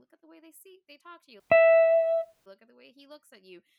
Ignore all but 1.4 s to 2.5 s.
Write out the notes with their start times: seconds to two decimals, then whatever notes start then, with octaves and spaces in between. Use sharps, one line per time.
1.52 E5